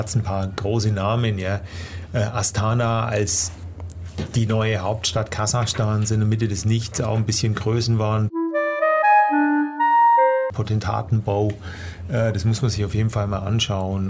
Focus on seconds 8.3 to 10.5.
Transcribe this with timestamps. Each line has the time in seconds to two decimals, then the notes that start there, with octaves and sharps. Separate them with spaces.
8.32 E4
8.53 D5
8.81 D#5
9.03 G#5
9.32 D4
9.80 A#5
10.18 C5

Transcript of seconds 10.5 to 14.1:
Potentatenbau. Äh, das muss man sich auf jeden Fall mal anschauen.